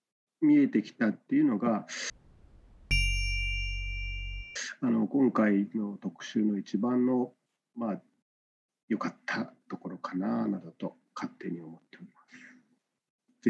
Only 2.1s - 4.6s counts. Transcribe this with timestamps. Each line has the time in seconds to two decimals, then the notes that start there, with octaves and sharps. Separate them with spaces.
2.91 F#1 D7 F7